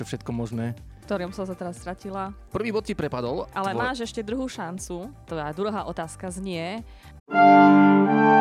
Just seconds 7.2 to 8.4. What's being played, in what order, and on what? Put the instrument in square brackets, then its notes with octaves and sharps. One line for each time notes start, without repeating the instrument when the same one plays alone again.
[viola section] D3 G3 D4 F5
D3 A3 G5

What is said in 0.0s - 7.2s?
všetko možné. ktorým som sa teraz stratila. Prvý bod ti prepadol. Ale Tvoj- máš ešte druhú šancu. Tvoja druhá otázka znie,